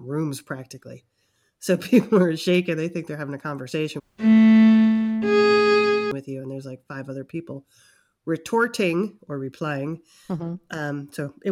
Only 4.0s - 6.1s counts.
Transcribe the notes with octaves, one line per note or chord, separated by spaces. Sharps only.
A3
G#4